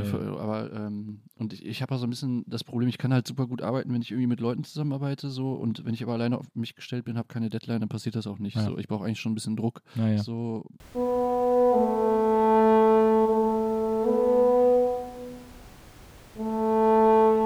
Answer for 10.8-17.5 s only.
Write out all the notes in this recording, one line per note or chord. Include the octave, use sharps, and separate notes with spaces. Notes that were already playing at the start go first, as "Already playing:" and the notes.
B3
A3
A3
B3
A3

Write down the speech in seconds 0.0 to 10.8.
nee. Für- Aber ähm, und ich, ich habe auch so ein bisschen das Problem, ich kann halt super gut arbeiten, wenn ich irgendwie mit Leuten zusammenarbeite so und wenn ich aber alleine auf mich gestellt bin, habe keine Deadline, dann passiert das auch nicht. Ja. So, ich brauche eigentlich schon ein bisschen Druck. Naja. So